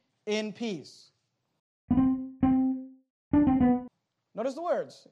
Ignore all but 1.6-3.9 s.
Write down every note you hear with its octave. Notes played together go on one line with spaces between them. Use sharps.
B3
C4
C4
D4
C4
B3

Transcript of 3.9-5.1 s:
Notice the words.